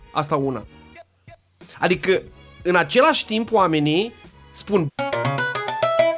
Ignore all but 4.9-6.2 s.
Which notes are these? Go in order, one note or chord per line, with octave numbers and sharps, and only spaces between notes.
C#4
A#2
C#3
B4
G#4
A5
E5
E4